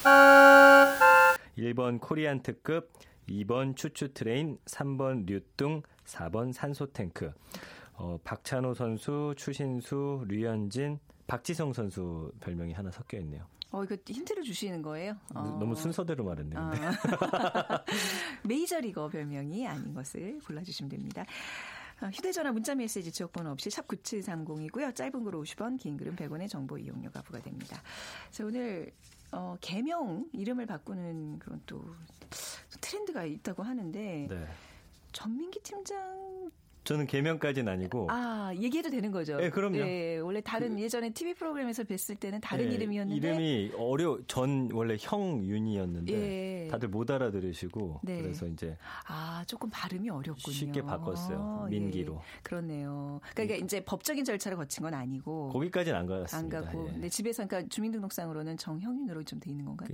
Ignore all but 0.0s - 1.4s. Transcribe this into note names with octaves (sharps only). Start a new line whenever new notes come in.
C#4 C#5 G5 F6 F#6
C5 A5 F6